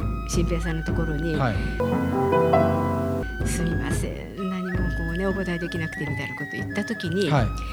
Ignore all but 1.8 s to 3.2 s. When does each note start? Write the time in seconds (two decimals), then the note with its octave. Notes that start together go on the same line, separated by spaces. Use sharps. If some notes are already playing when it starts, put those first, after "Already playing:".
Already playing: F#1 B4
1.92 F2
2.12 C3
2.32 E3 B4
2.53 F#1 E5